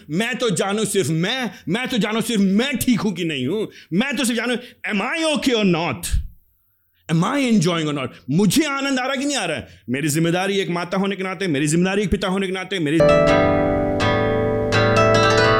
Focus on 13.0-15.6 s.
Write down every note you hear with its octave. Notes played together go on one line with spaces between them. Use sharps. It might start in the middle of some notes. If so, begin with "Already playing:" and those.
Already playing: E2 D3 G3 B3 D5
E5
G2 G3 B3
A2 G3 B3
A2 G3 B3
E5
E4
G4
A4
B4
B2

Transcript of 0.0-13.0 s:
मैं तो जानू सिर्फ़ मैं। मैं तो जानू सिर्फ़ मैं ठीक हूँ कि नहीं हूँ। मैं तो सिर्फ़ जानू एम आई ओके और not am I enjoying not मुझे आनंद आ रहा कि नहीं आ रहा है? मेरी ज़िम्मेदारी एक माता होने के नाते, मेरी ज़िम्मेदारी एक पिता होने के नाते, मेरी